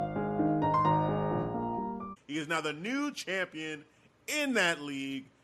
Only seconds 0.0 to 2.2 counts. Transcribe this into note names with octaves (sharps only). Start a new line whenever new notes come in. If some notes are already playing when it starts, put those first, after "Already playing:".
Already playing: G#1 F5
G#3
D#3
G#2 A#5
C6
G#1 A#5
G#3
A#1
A#3
G3
D6